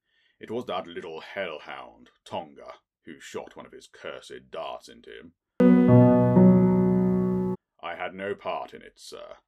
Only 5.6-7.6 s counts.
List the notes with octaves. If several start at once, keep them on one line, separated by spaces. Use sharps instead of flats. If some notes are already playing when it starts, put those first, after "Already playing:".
Already playing: F#3 B3
B2
F#3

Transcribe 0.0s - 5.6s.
It was that little hellhound, Tonga, who shot one of his cursed darts into him.